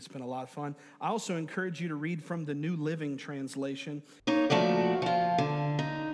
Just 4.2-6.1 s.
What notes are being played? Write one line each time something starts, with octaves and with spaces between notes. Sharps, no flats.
A#3 D#4 C#5
A#2 F3 A3 F#4 D5
F3 F4
D3
D#4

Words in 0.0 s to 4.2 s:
It's been a lot of fun. I also encourage you to read from the New Living Translation.